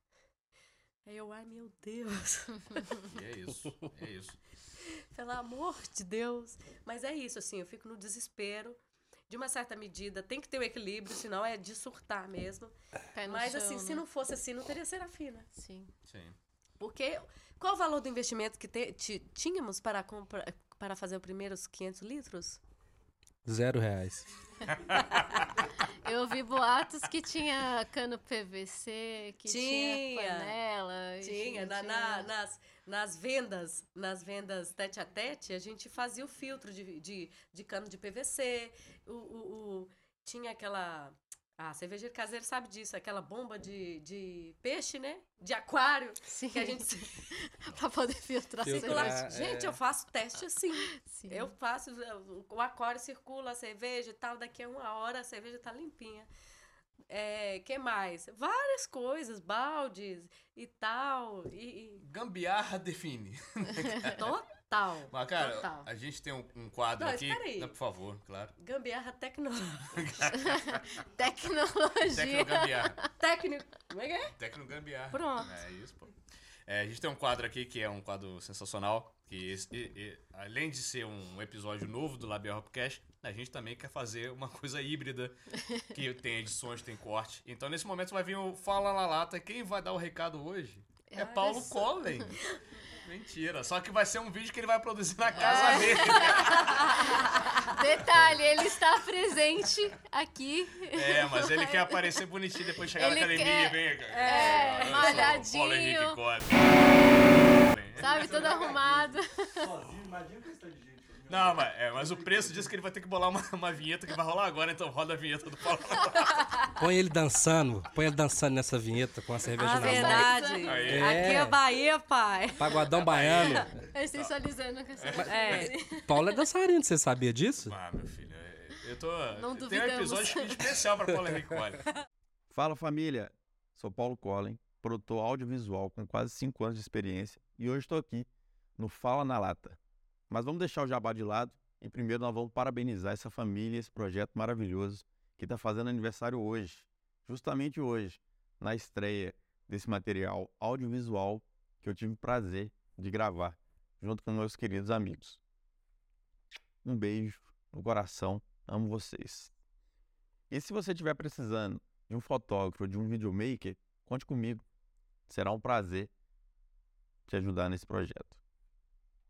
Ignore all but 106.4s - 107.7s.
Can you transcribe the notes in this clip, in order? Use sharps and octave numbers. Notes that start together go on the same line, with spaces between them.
B3 C#4 D4 E4 F#4